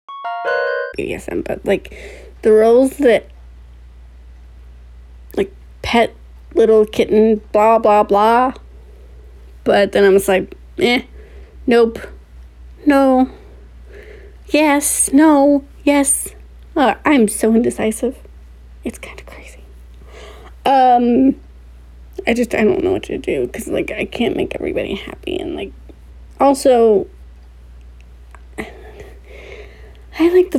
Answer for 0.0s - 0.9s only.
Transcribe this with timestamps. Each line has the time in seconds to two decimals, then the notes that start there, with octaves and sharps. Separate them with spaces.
0.09 C#6
0.24 F5 A#5 F6
0.45 A#4 B4 C#5 D#5 C6 F#6
0.67 G6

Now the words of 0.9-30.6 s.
BDSM, but like the roles that like pet little kitten blah blah blah. But then I was like, eh, nope, no, yes, no, yes. Uh, I'm so indecisive. It's kind of crazy. Um, I just I don't know what to do because like I can't make everybody happy and like also I like the